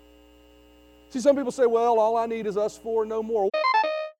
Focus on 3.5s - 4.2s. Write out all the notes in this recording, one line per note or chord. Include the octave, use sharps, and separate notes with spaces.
D#5
C6
A5
D#5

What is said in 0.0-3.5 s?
See, some people say, well, all I need is us four, no more.